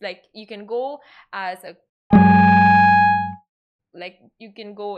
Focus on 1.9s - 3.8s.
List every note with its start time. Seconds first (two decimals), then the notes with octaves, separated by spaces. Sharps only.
2.13 G2 F#3 G#3 G#5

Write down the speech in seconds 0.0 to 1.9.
like you can go as a